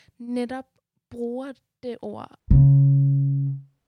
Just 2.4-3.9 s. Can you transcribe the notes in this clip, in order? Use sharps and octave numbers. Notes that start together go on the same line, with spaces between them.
C#3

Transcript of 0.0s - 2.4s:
netop bruger det ord